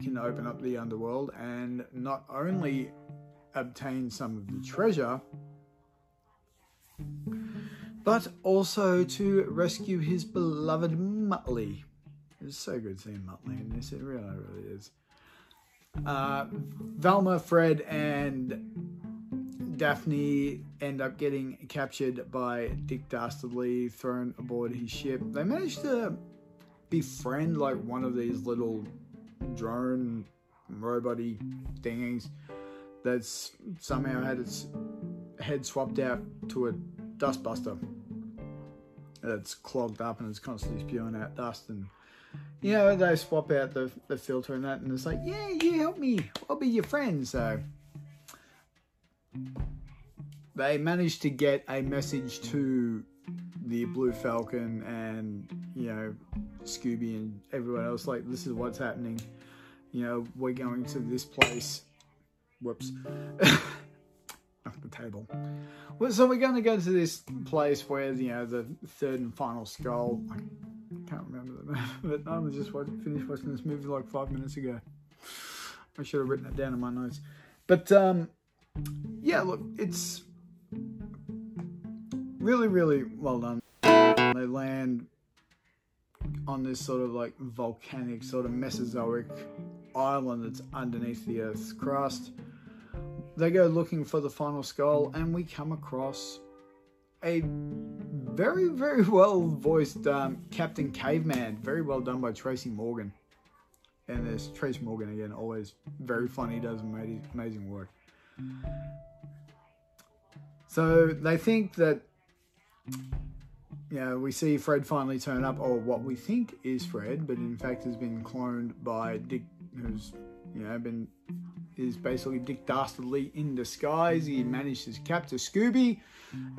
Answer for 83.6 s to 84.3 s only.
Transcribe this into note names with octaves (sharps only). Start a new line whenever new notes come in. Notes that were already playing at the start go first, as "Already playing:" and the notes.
B2 A3 E4
B2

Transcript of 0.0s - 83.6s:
can open up the underworld and not only obtain some of the treasure, but also to rescue his beloved Muttley. It's so good seeing Muttley in this, it really, really is. Uh, Velma, Fred, and Daphne end up getting captured by Dick Dastardly, thrown aboard his ship. They manage to befriend like one of these little drone roboty thingies that's somehow had its head swapped out to a dustbuster that's clogged up and it's constantly spewing out dust. And you know they swap out the, the filter and that and it's like yeah you help me. I'll be your friend. So they managed to get a message to the blue falcon and you know scooby and everyone else like this is what's happening you know, we're going to this place. Whoops. Off the table. Well, so we're going to go to this place where, you know, the third and final skull. I can't remember the name, but I just watched, finished watching this movie like five minutes ago. I should have written it down in my notes. But, um, yeah, look, it's really, really well done.